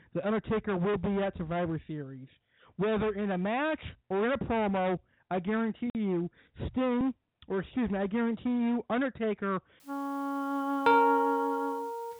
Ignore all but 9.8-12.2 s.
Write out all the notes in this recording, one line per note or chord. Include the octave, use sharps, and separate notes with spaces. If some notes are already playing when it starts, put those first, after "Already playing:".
C#4
A#4